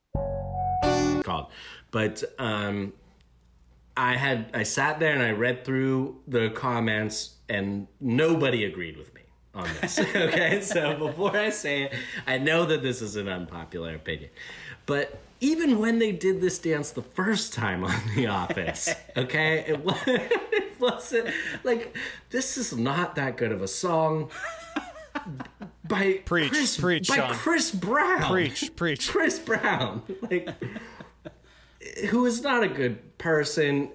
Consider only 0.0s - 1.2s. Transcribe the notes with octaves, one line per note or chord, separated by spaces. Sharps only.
F#1 C#5
F#5
E1 D4 F#4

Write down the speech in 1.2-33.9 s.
called. But um, I had I sat there and I read through the comments, and nobody agreed with me on this. okay, so before I say it, I know that this is an unpopular opinion, but even when they did this dance the first time on The Office, okay, it, was, it wasn't like this is not that good of a song. By Preach, Chris, preach, by Sean. Chris Brown. Preach, preach. Chris Brown, like, who is not a good person,